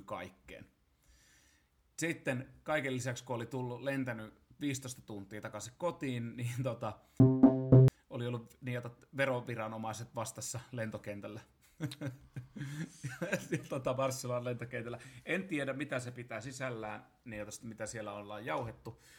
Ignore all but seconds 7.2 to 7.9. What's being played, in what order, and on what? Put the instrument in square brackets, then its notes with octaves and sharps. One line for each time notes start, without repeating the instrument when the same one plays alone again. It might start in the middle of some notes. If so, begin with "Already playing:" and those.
Already playing: [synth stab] C3
C3
C3